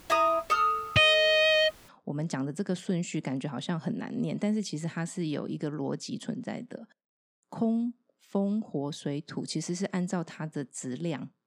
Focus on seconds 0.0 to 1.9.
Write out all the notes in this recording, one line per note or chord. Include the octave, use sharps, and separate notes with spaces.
E4 A#5 D#6
A4 D#6 F6
D#5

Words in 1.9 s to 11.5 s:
我们讲的这个顺序感觉好像很难念，但是其实它是有一个逻辑存在的。空、风、火、水、土，其实是按照它的质量